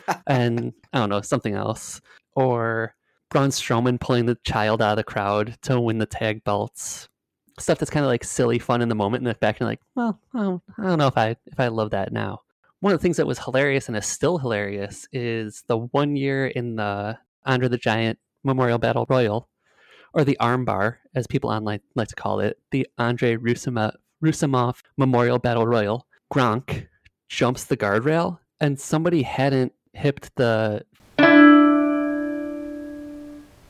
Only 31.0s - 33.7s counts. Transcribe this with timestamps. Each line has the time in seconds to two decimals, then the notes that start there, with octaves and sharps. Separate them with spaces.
31.19 D4 E4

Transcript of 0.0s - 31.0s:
and I don't know something else, or Braun Strowman pulling the child out of the crowd to win the tag belts. Stuff that's kind of like silly fun in the moment, and then back and like, well, I don't, I don't know if I if I love that now one of the things that was hilarious and is still hilarious is the one year in the Andre the Giant Memorial Battle Royal, or the armbar, as people online like to call it, the Andre Roussimoff, Roussimoff Memorial Battle Royal. Gronk jumps the guardrail, and somebody hadn't hipped the